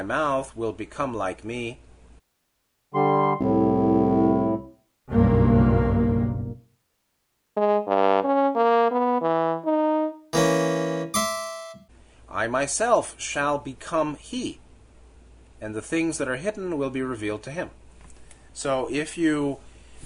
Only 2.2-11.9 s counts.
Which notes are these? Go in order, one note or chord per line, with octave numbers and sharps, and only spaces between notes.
D3 G3 C6
C2 A2
F#1 B1 G2 A#3
G#3
G2
C#4
A#3
B3
E3
D#4
E3 A#3 C#4
E5 C6 D6